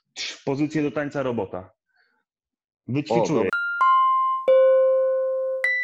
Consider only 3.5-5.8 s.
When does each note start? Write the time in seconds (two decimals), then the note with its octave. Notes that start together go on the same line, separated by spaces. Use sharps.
3.53 F6
3.81 C6
4.48 C5
5.64 B6